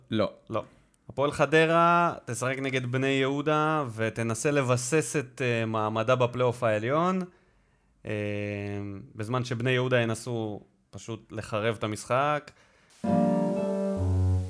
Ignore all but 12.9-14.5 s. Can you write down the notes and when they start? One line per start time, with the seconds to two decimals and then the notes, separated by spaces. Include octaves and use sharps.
13.04 D3 F3 G3 A#3
13.56 A4 E5
13.97 F#2